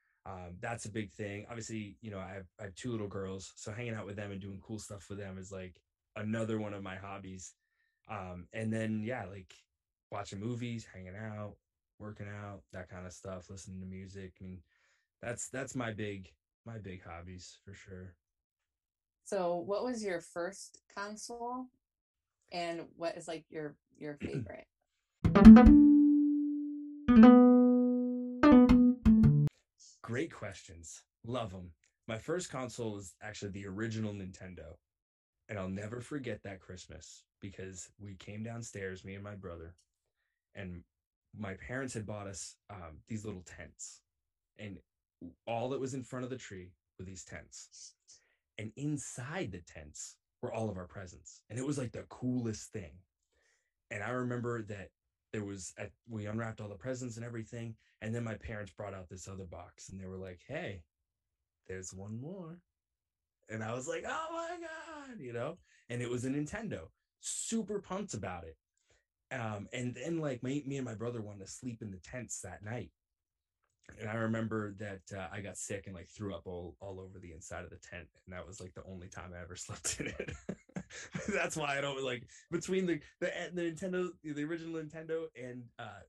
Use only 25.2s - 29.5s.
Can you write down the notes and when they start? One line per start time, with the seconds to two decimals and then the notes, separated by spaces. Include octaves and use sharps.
25.24 E3
25.35 G3
25.45 A3
25.56 B3
25.66 D4
27.08 B3
27.16 A3
27.23 B3
28.43 D4
28.52 B3
28.69 B3
29.05 A3
29.23 D3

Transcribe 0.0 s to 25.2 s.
Um, that's a big thing. Obviously, you know, I have, I have two little girls, so hanging out with them and doing cool stuff with them is like another one of my hobbies. Um, and then yeah, like watching movies, hanging out, working out, that kind of stuff, listening to music. I mean, that's that's my big my big hobbies for sure. So what was your first console? And what is like your your favorite?